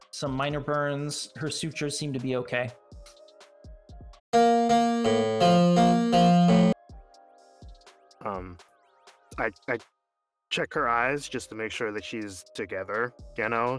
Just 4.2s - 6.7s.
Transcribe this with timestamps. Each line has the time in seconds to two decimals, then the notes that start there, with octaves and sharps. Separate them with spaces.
4.33 A#3
4.70 A#3
5.05 A2
5.41 F3
5.77 A#3
6.13 F3
6.48 A2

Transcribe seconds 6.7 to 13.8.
Um, I I check her eyes just to make sure that she's together. You know,